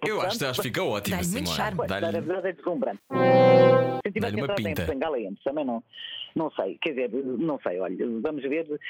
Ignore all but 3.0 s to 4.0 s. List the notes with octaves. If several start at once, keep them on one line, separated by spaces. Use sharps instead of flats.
B2 E3 F#3 G3 C4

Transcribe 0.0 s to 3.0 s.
Eu Portanto, acho, acho que fica ótimo, Dá-lhe muito charme. Dá-lhe- a verdade é deslumbrante.